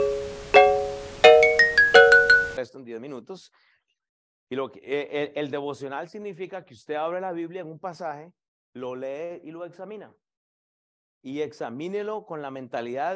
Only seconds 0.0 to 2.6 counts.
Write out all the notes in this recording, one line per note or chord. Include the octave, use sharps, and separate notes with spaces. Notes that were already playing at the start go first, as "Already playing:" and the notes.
Already playing: G#4 C#5
G#4 C#5 F#5
A#4 D#5 F#5 D#7
C#7
A#6
G#6
A#4 C#5 F#5 F#6
F#6
F#6